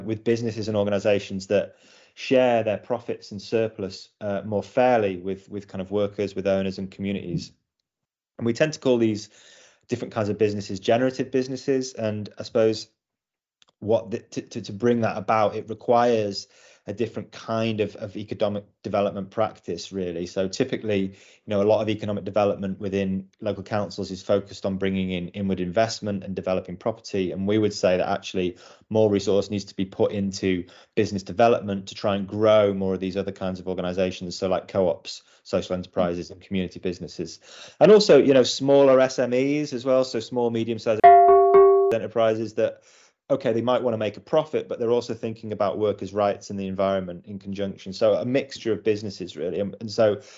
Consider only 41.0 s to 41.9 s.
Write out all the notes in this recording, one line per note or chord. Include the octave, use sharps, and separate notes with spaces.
G4 F5
G4
G4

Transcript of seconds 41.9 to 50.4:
enterprises that okay, they might want to make a profit, but they're also thinking about workers' rights and the environment in conjunction. So a mixture of businesses really. And, and so